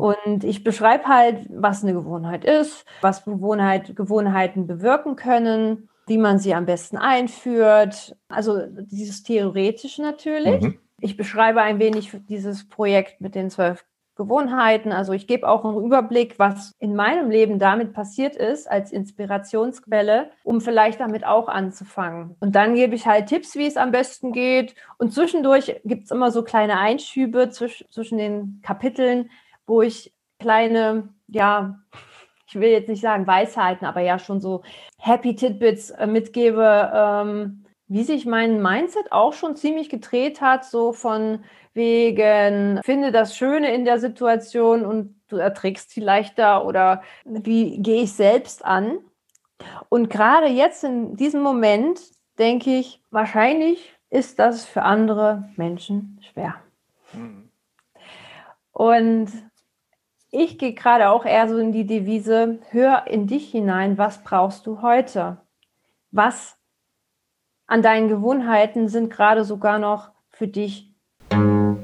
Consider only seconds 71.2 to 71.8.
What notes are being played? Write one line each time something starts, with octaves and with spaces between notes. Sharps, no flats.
G#2